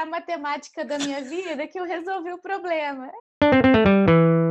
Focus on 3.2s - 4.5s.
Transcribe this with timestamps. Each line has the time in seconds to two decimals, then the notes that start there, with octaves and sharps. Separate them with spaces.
3.42 D4
3.52 C4
3.64 C4
3.74 A3
3.86 G3
4.08 E3